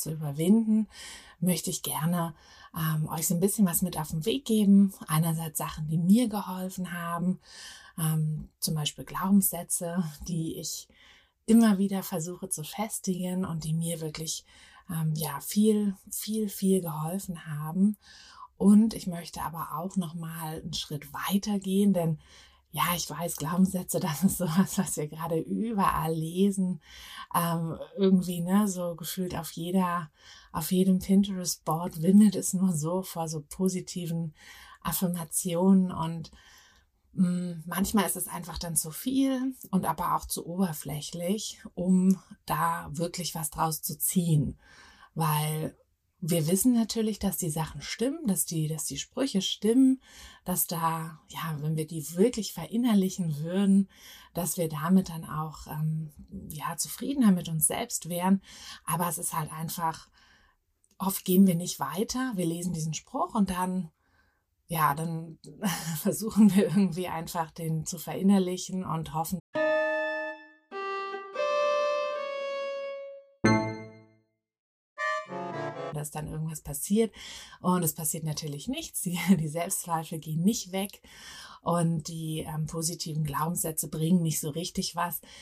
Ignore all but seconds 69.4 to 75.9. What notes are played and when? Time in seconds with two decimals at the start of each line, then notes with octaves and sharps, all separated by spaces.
69.55 D#4 A5
70.72 G4
71.35 C5 D5
72.17 C#5
73.44 A#1 A2 A3 C7
74.99 D5 D#5 C6 D6
75.28 C#3 F3 F#3
75.51 A#2 D3 A#3 E4
75.73 C#3 E3 C4